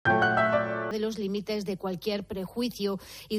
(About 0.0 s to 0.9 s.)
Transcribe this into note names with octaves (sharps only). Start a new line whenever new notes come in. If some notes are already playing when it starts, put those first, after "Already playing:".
A#2 F#3 A3 G5 G6
F#5 F#6
E5 E6
D5 D6